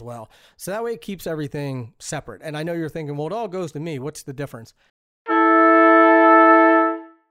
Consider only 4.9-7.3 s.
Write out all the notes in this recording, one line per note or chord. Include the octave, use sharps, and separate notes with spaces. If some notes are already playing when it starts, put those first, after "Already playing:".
E4 A4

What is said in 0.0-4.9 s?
well. So that way it keeps everything separate. And I know you're thinking, well, it all goes to me. What's the difference?